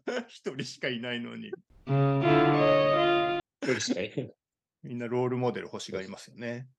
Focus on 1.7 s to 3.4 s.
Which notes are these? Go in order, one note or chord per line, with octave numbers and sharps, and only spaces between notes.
C#3
D3 E4 F4
C#5 D#5
F4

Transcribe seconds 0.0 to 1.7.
一人しかいないのに、